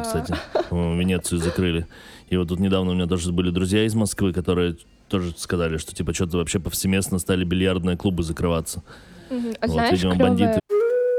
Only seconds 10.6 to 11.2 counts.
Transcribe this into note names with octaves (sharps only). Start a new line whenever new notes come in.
G#4
A#4
B4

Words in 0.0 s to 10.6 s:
кстати. По-моему, Венецию закрыли. И вот тут недавно у меня тоже были друзья из Москвы, которые тоже сказали, что типа что-то вообще повсеместно стали бильярдные клубы закрываться. Мгм. А вот, знаешь, видимо, бандиты